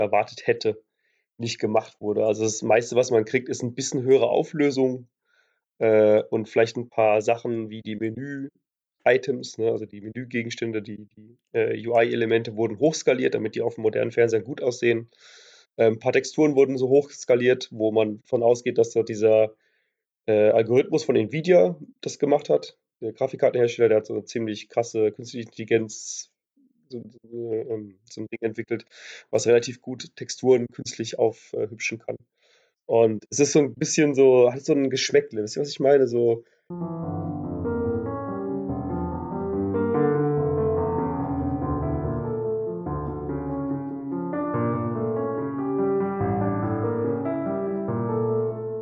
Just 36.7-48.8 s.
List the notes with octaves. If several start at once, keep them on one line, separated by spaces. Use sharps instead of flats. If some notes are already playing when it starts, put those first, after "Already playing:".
Already playing: F3
E3
G1
G1
F2
A#3
A2
C#4
G3
C#3
E1
F3
E2
G3
G2
A#3
D3
D3
F1
A3
E2
C#3
E1
E1
D2
E4
A#2
A4
A3
F3
D2
D2
C#3
C#4
C#3
C#3
F3
D4
A#2
A#2
A3
C#4
C#3
G4
G3
G3
A1
D4
A2
A#3
C#3
E4
G3
E4
A#2
A4
A3
A3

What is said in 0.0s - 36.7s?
erwartet hätte, nicht gemacht wurde. Also das meiste, was man kriegt, ist ein bisschen höhere Auflösung äh, und vielleicht ein paar Sachen wie die Menü-Items, ne, also die Menügegenstände, die, die äh, UI-Elemente wurden hochskaliert, damit die auf dem modernen Fernseher gut aussehen. Äh, ein paar Texturen wurden so hochskaliert, wo man von ausgeht, dass dort dieser äh, Algorithmus von Nvidia das gemacht hat. Der Grafikkartenhersteller, der hat so eine ziemlich krasse künstliche Intelligenz, so, so, ähm, so ein Ding entwickelt, was relativ gut Texturen künstlich aufhübschen kann. Und es ist so ein bisschen so, hat so ein Geschmäckle. Wisst ihr, was ich meine? So,